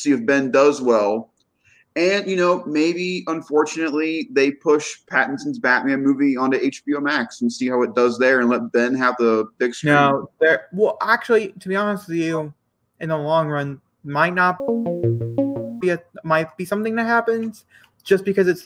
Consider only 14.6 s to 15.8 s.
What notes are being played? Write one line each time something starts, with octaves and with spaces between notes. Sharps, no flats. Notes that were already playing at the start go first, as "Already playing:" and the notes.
Already playing: C#4
A#3
F3
A#2
A#2
C#4
A#2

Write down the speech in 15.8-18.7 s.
be a might be something that happens just because it's